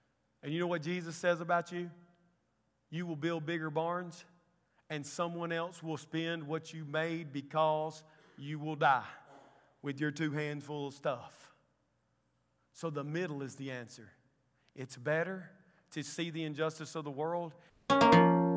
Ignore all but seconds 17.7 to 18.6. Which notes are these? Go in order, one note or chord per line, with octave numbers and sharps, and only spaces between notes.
C#4
A#3
F3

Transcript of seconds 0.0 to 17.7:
and you know what Jesus says about you? You will build bigger barns, and someone else will spend what you made because you will die with your two hands full of stuff. So the middle is the answer. It's better to see the injustice of the world